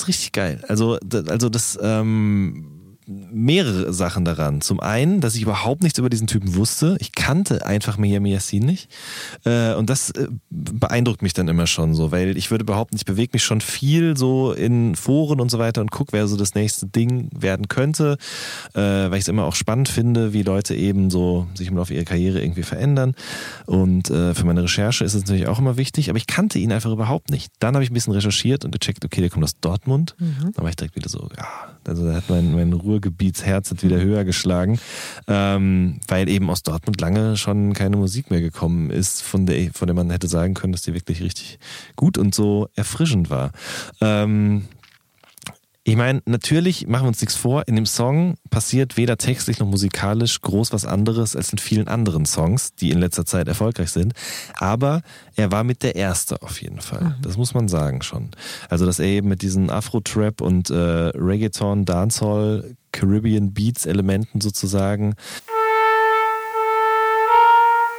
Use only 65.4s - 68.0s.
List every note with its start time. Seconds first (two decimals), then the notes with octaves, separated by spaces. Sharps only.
65.51 A4
66.54 A4
67.28 A#4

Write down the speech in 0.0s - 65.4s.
es richtig geil. Also, also das ähm, mehrere Sachen daran. Zum einen, dass ich überhaupt nichts über diesen Typen wusste. Ich kannte einfach Miami Yassin nicht. Äh, und das äh, beeindruckt mich dann immer schon so, weil ich würde behaupten, ich bewege mich schon viel so in Foren und so weiter und gucke, wer so das nächste Ding werden könnte, äh, weil ich es immer auch spannend finde, wie Leute eben so sich im Laufe ihrer Karriere irgendwie verändern. Und für meine Recherche ist es natürlich auch immer wichtig, aber ich kannte ihn einfach überhaupt nicht. Dann habe ich ein bisschen recherchiert und gecheckt, okay, der kommt aus Dortmund. Da war ich direkt wieder so, ja, also da hat mein, mein Ruhrgebietsherz hat wieder höher geschlagen, ähm, weil eben aus Dortmund lange schon keine Musik mehr gekommen ist, von der, von der man hätte sagen können, dass die wirklich richtig gut und so erfrischend war. Ähm, ich meine, natürlich machen wir uns nichts vor, in dem Song passiert weder textlich noch musikalisch groß was anderes als in vielen anderen Songs, die in letzter Zeit erfolgreich sind. Aber er war mit der Erste auf jeden Fall. Das muss man sagen schon. Also, dass er eben mit diesen Afro-Trap und äh, Reggaeton, Dancehall, Caribbean Beats Elementen sozusagen